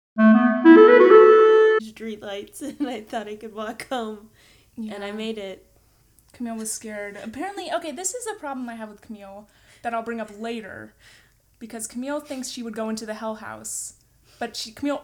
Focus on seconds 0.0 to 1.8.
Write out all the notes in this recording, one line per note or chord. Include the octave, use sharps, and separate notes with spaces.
A3
B3
E4
A4
B4
F#4
A4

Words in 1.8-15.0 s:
street lights and I thought I could walk home Yeah. and I made it. Camille was scared. Apparently, okay, this is a problem I have with Camille that I'll bring up later, because Camille thinks she would go into the Hell House, but she Camille